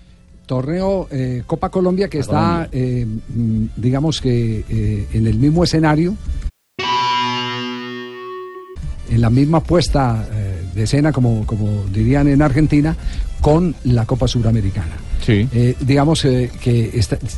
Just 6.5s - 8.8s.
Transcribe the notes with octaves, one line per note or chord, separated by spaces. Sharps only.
F#4 B5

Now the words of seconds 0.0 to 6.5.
Torneo eh, Copa Colombia que está, eh, mm, digamos que eh, en el mismo escenario,